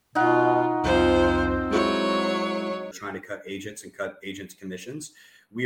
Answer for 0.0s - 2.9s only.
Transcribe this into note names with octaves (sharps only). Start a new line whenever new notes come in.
B2 D#4 F4 F#5
C2 F2 F3 C4 C5
F#3 G#3 E4 C#5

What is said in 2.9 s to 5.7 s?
trying to cut agents and cut agents' commissions, we